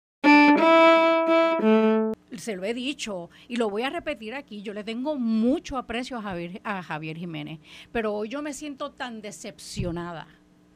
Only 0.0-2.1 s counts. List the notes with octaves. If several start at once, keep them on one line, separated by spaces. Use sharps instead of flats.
D4
E4
E4
A3